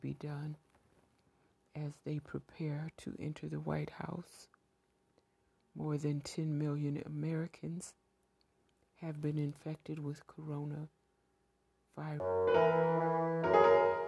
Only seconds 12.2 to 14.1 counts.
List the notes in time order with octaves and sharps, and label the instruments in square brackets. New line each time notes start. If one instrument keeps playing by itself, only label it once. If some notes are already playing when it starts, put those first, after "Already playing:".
Already playing: [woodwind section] F#2
[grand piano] B4
[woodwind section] E3 [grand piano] A#4
[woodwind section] E3
[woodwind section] F#2 [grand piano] A#4
[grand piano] G#4
A#4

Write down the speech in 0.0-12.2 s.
be done as they prepare to enter the White House. More than 10 million Americans have been infected with coronavirus.